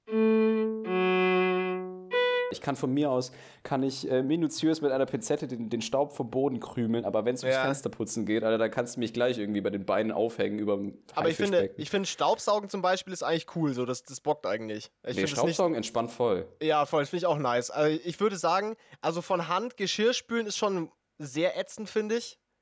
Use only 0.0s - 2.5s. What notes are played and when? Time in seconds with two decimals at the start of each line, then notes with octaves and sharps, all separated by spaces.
0.10 A3
0.88 F#3
2.12 B4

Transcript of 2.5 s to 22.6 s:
Ich kann von mir aus, kann ich äh, minutiös mit einer Pinzette den, den Staub vom Boden krümeln, aber wenn es ums Ja. Fensterputzen geht, Alter, da kannst du mich gleich irgendwie bei den Beinen aufhängen über Aber ich finde, ich finde Staubsaugen zum Beispiel ist eigentlich cool, so das, das bockt eigentlich. Ich nee, das nicht, Staubsaugen entspannt voll. ja, voll, das finde ich auch nice. Also ich würde sagen, also von Hand Geschirr spülen ist schon sehr ätzend, finde ich.